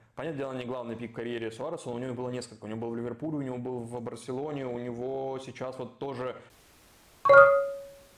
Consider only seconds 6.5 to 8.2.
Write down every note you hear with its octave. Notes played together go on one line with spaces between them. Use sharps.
C#5 C#6 D#6 F6